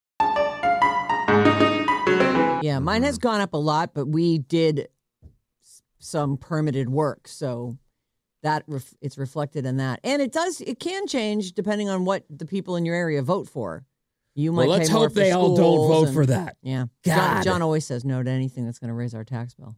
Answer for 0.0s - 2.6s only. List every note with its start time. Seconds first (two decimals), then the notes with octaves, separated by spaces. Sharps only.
0.20 A5
0.36 D5
0.63 F5
0.82 B5
1.09 A#5
1.28 G#2
1.45 D#4
1.60 D#4
1.88 B5
2.07 F#3
2.20 C4
2.35 E3